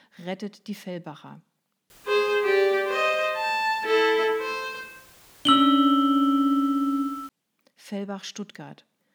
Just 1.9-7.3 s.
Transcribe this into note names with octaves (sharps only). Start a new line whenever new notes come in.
G#4 C5
G4 D5
C5 D#5
A5
E4 A4
C5
C#4 D4 E6 F#7 G7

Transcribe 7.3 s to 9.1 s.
Fellbach-Stuttgart.